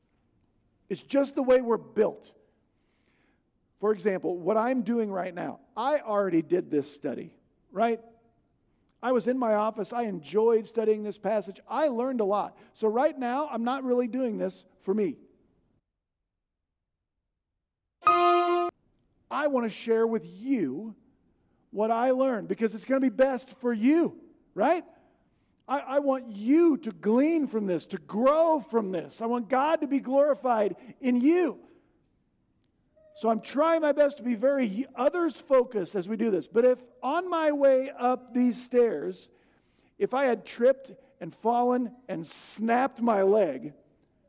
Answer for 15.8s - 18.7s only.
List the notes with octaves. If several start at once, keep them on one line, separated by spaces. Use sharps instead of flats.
F4 D#6